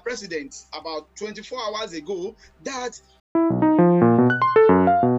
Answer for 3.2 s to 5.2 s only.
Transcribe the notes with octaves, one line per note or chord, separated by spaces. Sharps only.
E4
B1
D#4
F3
A#2
B2
F#6
C6
A4
F#2
F5
B2